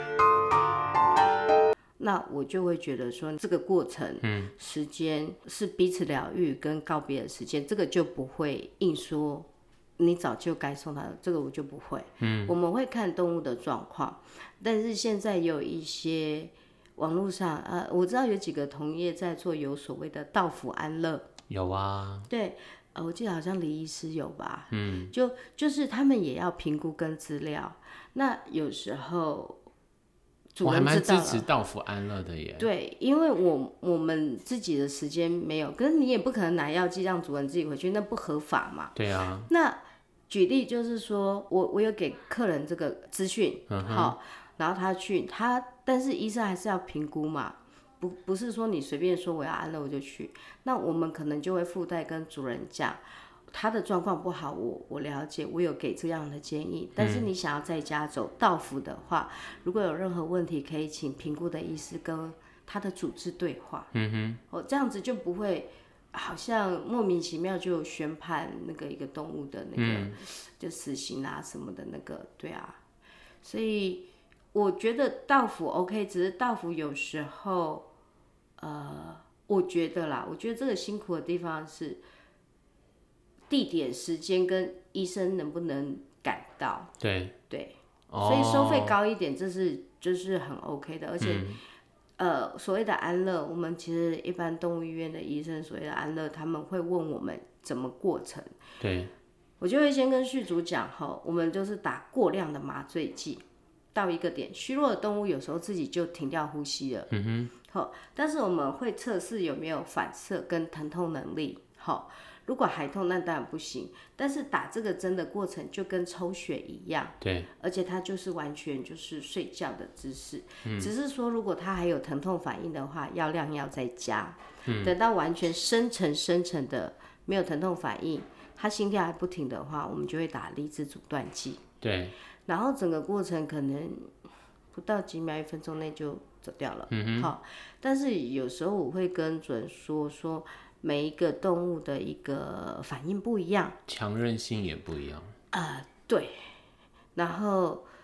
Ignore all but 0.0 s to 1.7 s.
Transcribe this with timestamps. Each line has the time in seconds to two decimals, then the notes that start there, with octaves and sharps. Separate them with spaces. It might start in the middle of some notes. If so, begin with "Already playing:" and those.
Already playing: D3 F3 A#3 D4
0.19 C6 D#6
0.51 D3 F3 A#3 D4 A#5 D6
0.95 A5 C6
1.16 G3 D4 F4 A4 G5 A#5
1.49 D#5 G5